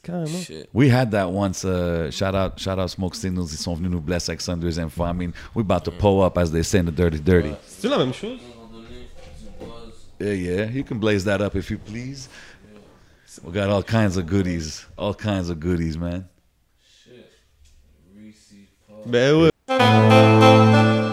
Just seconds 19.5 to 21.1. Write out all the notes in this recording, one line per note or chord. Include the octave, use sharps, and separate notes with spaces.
C4
A2 B3
C4
C4
D4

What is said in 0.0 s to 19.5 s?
carrément. Shit. We had that once. Uh, shout out, shout out Smoke Signals. Ils sont venus nous blesser avec ça une deuxième fois. I mean, we about to pull up, as they say in the Dirty Dirty. C'est la même chose. Yeah, yeah. You can blaze that up if you please. We got all kinds of goodies. All kinds of goodies, man. Ben ouais,